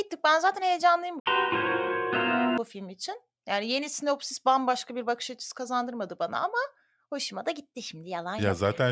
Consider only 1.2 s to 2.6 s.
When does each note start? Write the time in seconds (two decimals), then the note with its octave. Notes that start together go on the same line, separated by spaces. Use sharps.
1.27 F#4 G4 B4 A#5 C6
1.52 F4 F#4 A#4 C5 C#5
2.13 B3 F4 E5 F5 A#5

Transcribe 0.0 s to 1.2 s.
bir tık ben zaten heyecanlıyım